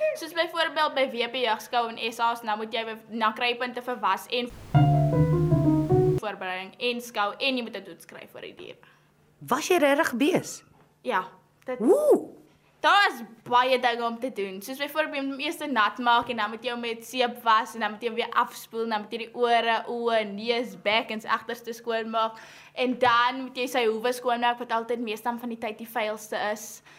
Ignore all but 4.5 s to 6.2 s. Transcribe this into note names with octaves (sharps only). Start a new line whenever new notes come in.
D2 D3 F5
E5
D#2 D3 B4
F4
D2 D3 E4
D#4
D2 C3 D#3 F#4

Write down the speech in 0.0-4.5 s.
Soos byvoorbeeld by WP Jagskou en SA's, nou moet jy na krypunte vir was en